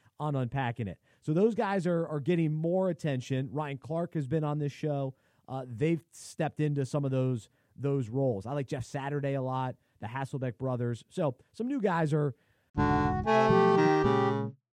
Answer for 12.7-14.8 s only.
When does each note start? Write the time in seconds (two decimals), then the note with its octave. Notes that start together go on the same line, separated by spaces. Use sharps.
12.78 E1 C#2 G#2 D3 F#4
13.26 C3 A3 E5 G#5
13.49 B2 F3 F#3 G4
13.77 D#3
14.04 A#2 C#3 G#3 A#3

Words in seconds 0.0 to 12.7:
on Unpacking It. So those guys are, are getting more attention. Ryan Clark has been on this show uh, they've stepped into some of those those roles. I like Jeff Saturday a lot, the Hasselbeck brothers. So some new guys are,